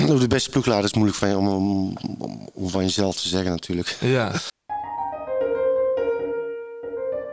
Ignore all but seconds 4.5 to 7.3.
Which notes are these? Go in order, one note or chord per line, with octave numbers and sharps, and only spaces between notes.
G#5
A#5
G5
D#5
C5
A#4
C5
C5
A#4
A#4
A#4
C5
D5